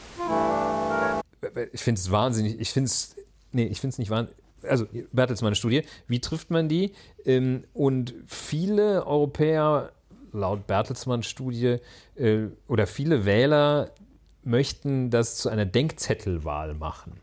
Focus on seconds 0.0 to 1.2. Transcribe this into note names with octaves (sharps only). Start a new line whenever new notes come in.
F4
G2 E3 A3 E4
D4
A#4
C#5